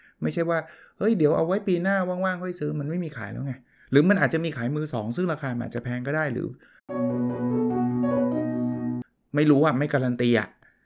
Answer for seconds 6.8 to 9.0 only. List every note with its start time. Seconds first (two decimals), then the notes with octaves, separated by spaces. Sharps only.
6.89 B2 C#5
7.10 B2 B4
7.29 B2 B4
7.50 B2 A4
7.70 B2 F#4
7.91 B2
8.03 C#5
8.11 B2 B4
8.31 B2 D#4
8.52 B2
8.72 B2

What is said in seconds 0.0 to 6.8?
ไม่ใช่ว่าเฮ้ย เดี๋ยวเอาไว้ปีหน้าว่างๆค่อยซื้อ มันไม่มีขายแล้วไง หรือมันอาจจะมีขายมือ 2 ซึ่งราคาอาจจะแพงก็ได้ หรือ